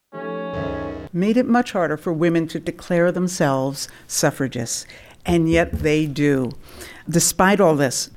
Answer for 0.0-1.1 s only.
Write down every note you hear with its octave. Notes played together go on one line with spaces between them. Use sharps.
F3 A3 C#4 D#4 G4
C#2 F#2 D#3 A4 C5 E5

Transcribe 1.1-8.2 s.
made it much harder for women to declare themselves suffragists. And yet they do. Despite all this,